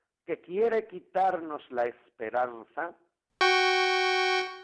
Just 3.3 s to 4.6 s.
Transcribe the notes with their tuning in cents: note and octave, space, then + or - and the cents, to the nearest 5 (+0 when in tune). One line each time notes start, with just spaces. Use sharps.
F#4 +10 G5 +5 C#6 +0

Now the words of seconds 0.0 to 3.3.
que quiere quitarnos la esperanza,